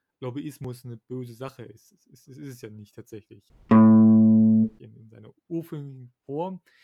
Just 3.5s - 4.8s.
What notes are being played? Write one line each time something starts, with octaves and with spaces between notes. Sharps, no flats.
A2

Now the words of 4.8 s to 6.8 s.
In, in seiner ursprünglichen Form